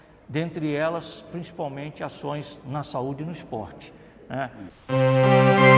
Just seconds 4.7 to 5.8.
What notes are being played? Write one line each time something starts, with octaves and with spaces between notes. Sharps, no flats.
C3
G3
C3 C6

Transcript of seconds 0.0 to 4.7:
dentre elas, principalmente ações na saúde e no esporte. Né?